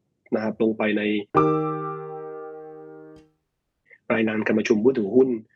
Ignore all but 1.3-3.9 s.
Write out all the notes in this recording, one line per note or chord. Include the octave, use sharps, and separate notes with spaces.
D#3 G4 D6 E6